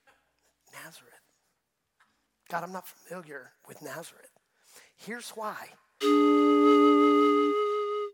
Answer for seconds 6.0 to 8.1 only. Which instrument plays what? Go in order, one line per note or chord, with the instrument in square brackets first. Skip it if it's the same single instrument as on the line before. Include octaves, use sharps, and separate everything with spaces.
[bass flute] D4 [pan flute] G#4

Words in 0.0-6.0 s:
Nazareth. God, I'm not familiar with Nazareth. Here's why.